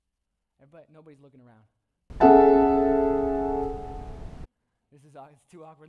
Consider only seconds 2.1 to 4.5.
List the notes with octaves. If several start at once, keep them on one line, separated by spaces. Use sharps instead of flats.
C#4 G#4 A4 E5 F#5 A5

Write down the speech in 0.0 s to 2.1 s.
Everybody, nobody's looking around.